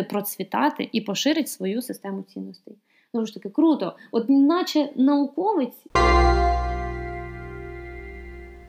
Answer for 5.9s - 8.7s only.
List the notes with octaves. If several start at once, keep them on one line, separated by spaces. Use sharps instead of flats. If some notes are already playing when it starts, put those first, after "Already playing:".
B1 F4 G4 F5 B6 C7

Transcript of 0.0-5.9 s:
процвітати і поширить свою систему цінностей. Знову ж таки, круто, от наче науковець